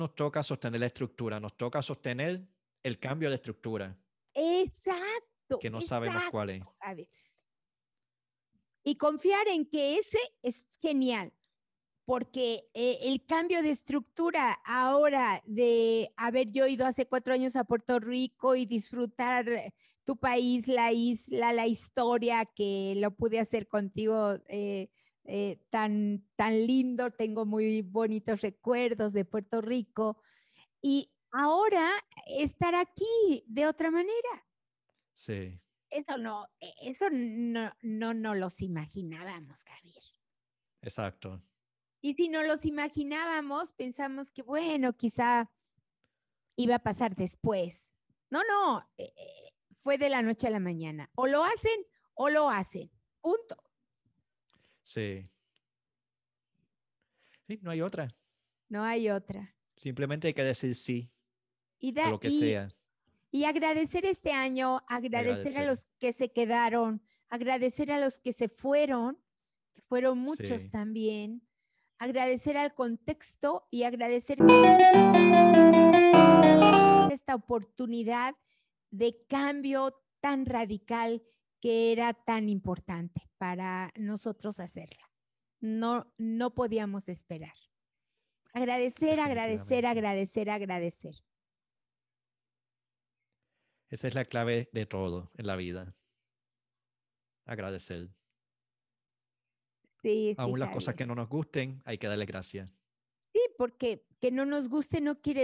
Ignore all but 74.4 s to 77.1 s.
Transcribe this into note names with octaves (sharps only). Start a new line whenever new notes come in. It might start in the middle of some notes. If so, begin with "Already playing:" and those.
Already playing: A2 E3 G3
B4
F#4
F#4
A#2 G3 G4
F4
F4
E4
E4
F4
F#2 D#3 F#3 E4
D#4
G#4
G4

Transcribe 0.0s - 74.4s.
nos toca sostener la estructura, nos toca sostener el cambio de estructura. Exacto. Que no sabemos cuál es y confiar en que ese es genial, porque eh, el cambio de estructura ahora de haber yo ido hace cuatro años a Puerto Rico y disfrutar tu país, la isla, la historia, que lo pude hacer contigo eh, eh, tan, tan lindo, tengo muy bonitos recuerdos de Puerto Rico. Y ahora estar aquí de otra manera. Sí, eso no, e, eso no, no, no los imaginábamos, Javier. Exacto. Y si no los imaginábamos, pensamos que, bueno, quizá iba a pasar después. No, no, e, e, fue de la noche a la mañana. O lo hacen o lo hacen. Punto. Sí. Sí, no hay otra. No hay otra. Simplemente hay que decir sí. Y a lo que sea. Y agradecer este año, agradecer, a los que se quedaron, agradecer a los que se fueron, que fueron muchos también, agradecer al contexto y agradecer